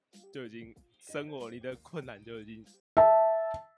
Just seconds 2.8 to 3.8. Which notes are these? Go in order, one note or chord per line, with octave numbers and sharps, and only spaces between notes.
E5 A5